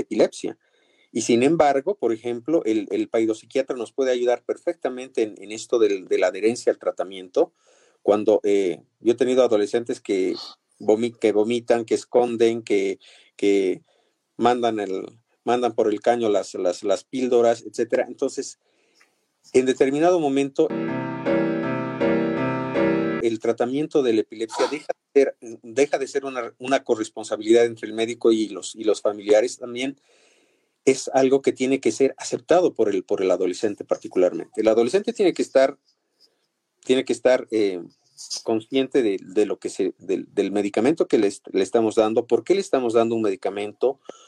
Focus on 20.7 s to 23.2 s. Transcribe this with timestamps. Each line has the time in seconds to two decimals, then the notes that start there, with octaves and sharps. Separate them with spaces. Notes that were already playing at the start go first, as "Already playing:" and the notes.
Already playing: C3 E3 G3 A#3 C#4
20.88 C3
21.26 E3 G3 A#3 C#4
21.63 C3
22.00 E3 G3 A#3 C#4
22.37 C3
22.74 E3 G3 A#3 C#4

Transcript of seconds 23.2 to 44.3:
el tratamiento de la epilepsia deja de ser, una, una corresponsabilidad entre el médico y los, y los familiares también es algo que tiene que ser aceptado por el, adolescente particularmente. El adolescente tiene que estar, eh, consciente de, lo que del, medicamento que le, estamos dando, por qué le estamos dando un medicamento,